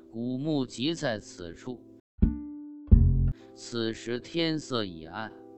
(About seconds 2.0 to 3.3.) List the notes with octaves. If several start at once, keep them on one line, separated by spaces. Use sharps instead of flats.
D4
F1 E2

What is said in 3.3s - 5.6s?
此时天色已暗，